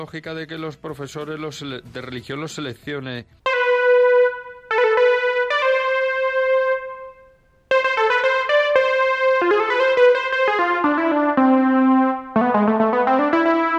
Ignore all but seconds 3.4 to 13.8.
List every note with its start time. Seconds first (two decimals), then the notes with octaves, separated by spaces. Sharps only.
3.46 C5
3.53 B4
4.71 A4
4.78 B4
4.84 A4
4.97 B4
5.50 D5
5.62 C5
7.71 C5
7.84 C5
7.97 A4
8.10 B4
8.24 C5
8.49 D5
8.76 C5
9.42 F4
9.51 G#4
9.60 A4
9.70 B4
9.80 C5
9.97 B4
10.15 C5
10.32 C5
10.48 G#4
10.59 F4
10.84 D4
10.98 E4
11.11 D4
11.37 C4
12.36 A3
12.41 B3
12.54 G#3
12.68 A3
12.80 A3
12.93 B3
13.07 C4
13.19 D4
13.33 E4
13.46 E4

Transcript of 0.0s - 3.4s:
lógica de que los profesores los de religión los seleccione